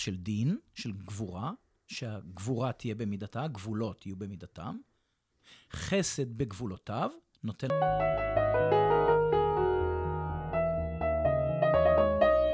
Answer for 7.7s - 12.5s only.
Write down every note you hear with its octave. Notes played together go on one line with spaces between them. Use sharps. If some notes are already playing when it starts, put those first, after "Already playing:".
Already playing: D#3 C#5
F#5
G#1
E5
G#1 E5
G#2 D#5
B4
D#3
G#4
G#1
A#4
D#3 A#4
E1 G#4
E1 F#4
E2
D#3
E1
E3 E5
D#2
D#2 E5
C#3 D#5
E3
D#5
D#2 C#5
D#5
G#3 C#5
B1 D#5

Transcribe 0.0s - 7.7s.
של דין, של גבורה, שהגבורה תהיה במידתה, גבולות יהיו במידתם. חסד בגבולותיו, נותן